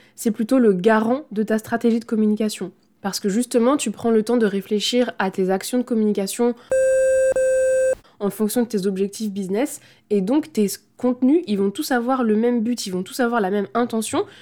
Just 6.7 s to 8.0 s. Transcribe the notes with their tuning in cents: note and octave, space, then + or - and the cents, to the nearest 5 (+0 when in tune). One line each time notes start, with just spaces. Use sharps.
C5 +10
C5 -5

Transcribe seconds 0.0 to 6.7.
c'est plutôt le garant de ta stratégie de communication. Parce que justement, tu prends le temps de réfléchir à tes actions de communication